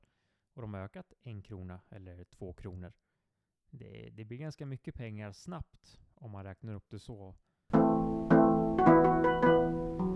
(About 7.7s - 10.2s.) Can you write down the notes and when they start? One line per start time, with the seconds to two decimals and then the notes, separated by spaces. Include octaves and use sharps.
7.73 E3 A3 C4
8.30 E3 A3 C4
8.79 F#4
8.86 E3 B3 E4
9.04 F#4
9.24 B4
9.43 E3 B3 B4
9.99 F#3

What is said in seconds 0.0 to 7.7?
och de har ökat en krona eller två kronor det, det blir ganska mycket pengar snabbt om man räknar upp det så.